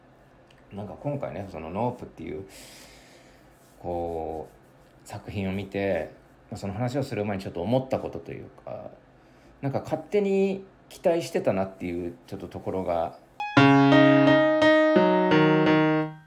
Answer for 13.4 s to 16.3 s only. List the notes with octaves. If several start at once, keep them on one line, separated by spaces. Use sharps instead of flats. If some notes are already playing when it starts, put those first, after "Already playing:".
Already playing: G#5
C#3
D#4
D#4
D#4
F#3
D#3
D#3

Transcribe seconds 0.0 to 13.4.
なんか今回ねその「ノープっていうこう作品を見て、その話をする前にちょっと思ったことというかなんか勝手に期待してたなっていうちょっとところが